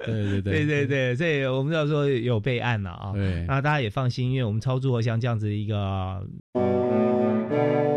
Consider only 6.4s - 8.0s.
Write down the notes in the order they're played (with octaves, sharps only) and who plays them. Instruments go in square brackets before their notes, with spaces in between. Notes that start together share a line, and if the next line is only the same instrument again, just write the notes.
[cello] G2 [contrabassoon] B2
[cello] A2
A2
[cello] B2 [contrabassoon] D3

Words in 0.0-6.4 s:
对对对对对，所以我们要说有备案了啊。对，那大家也放心，因为我们操作像这样子一个